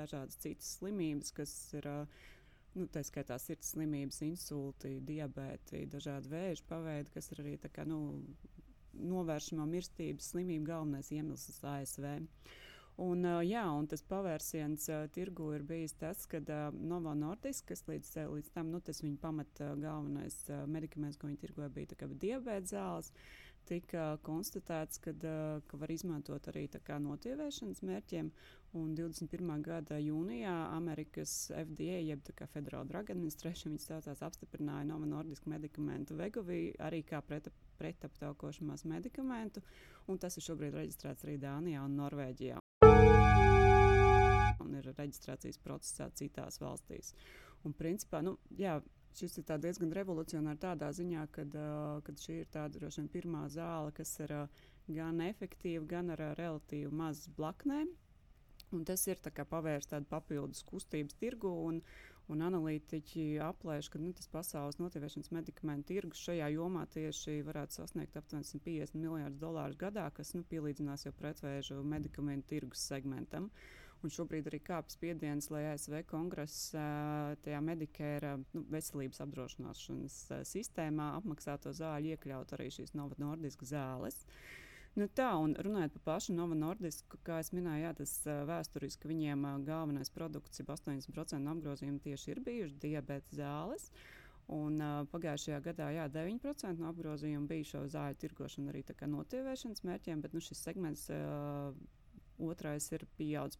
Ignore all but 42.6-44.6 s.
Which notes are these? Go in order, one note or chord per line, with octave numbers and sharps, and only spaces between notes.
A1 D2 G#2 A4 A#4 F#5 G#5 D6
G4